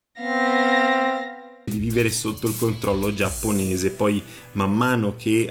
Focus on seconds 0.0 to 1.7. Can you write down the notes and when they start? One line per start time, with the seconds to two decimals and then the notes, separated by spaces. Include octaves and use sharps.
0.20 B3 C4 F5 A#6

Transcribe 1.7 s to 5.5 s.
di vivere sotto il controllo giapponese, poi man mano che